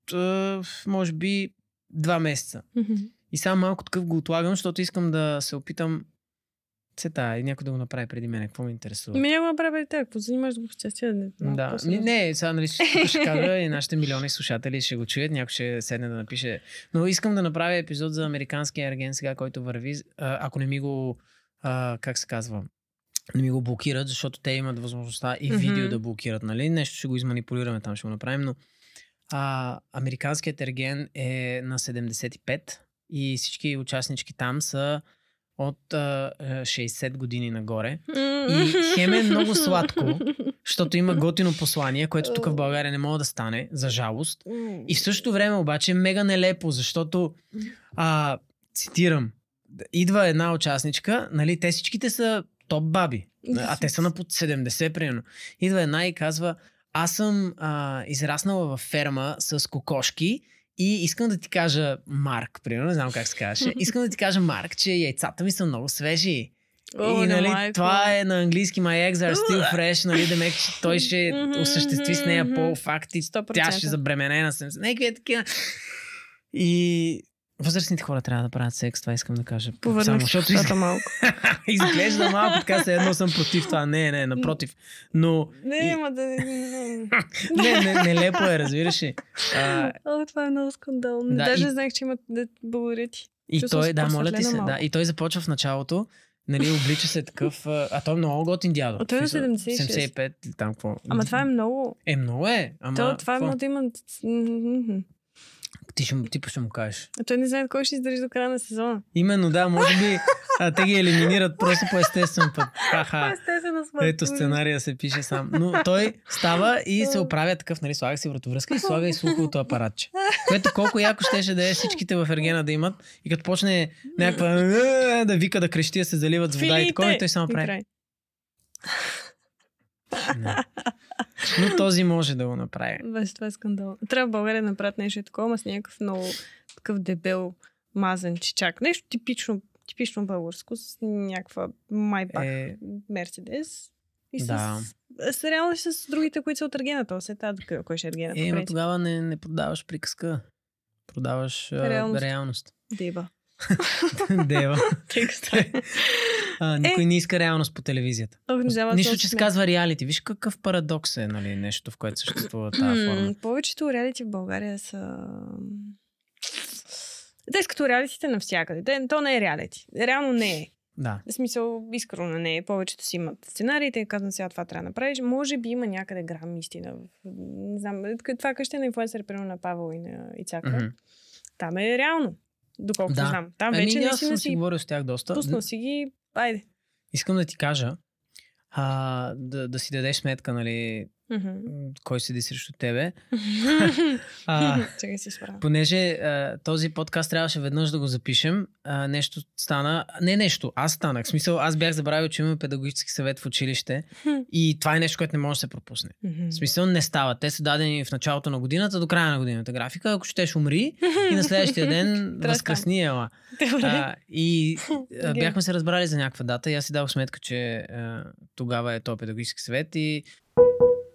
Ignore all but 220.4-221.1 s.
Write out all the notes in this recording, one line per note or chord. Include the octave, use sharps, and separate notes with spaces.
B4
B4